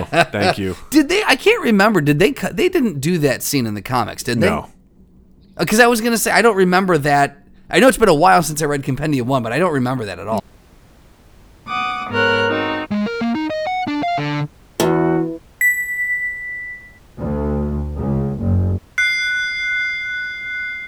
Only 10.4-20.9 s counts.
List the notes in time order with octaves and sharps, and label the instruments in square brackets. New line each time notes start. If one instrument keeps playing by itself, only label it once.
[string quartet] F#5 D6 D#6
G#2 B3 A#4 C#5 F#6
C4 D#4 F#4
[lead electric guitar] G#3
A#4
A#3
D#4
D#5
F#5
D4
F5
D3
[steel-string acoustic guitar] E2 [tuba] E3 [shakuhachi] F#4
[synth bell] B6
[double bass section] D2
C#2
F#1
[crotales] F#6 C7